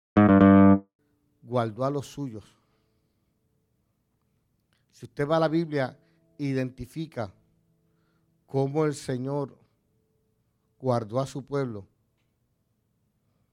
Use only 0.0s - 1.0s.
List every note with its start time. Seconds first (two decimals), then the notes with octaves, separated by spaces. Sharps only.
0.17 G#2
0.29 G2
0.41 G2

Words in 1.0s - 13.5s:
guardó a los suyos. Si usted va a la Biblia, identifica cómo el Señor guardó a su pueblo.